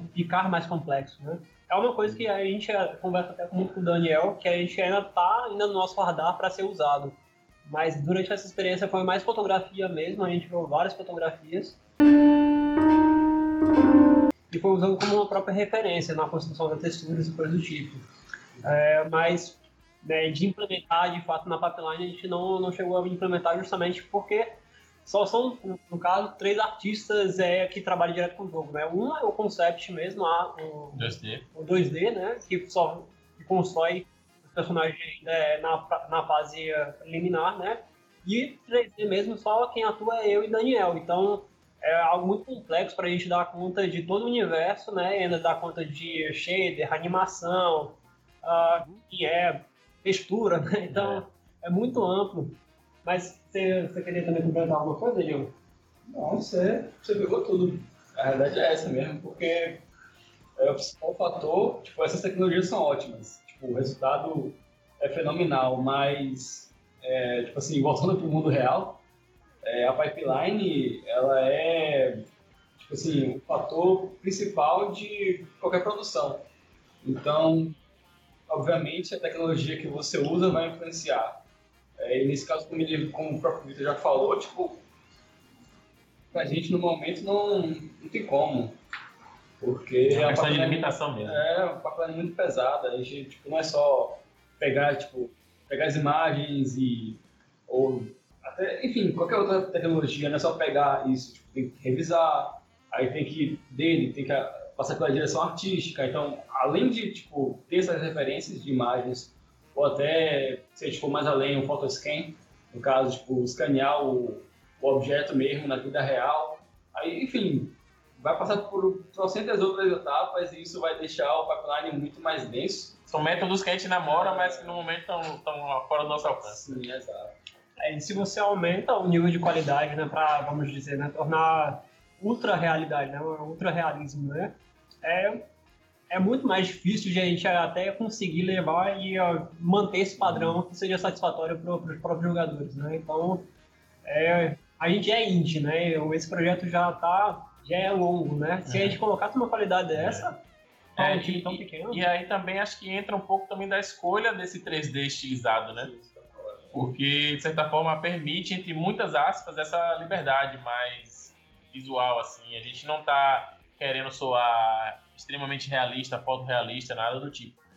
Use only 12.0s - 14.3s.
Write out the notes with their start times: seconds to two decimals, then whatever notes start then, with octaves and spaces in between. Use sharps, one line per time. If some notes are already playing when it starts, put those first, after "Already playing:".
Already playing: D4
12.77 D#4
13.62 D#4
13.69 D4
13.76 C4
13.84 D4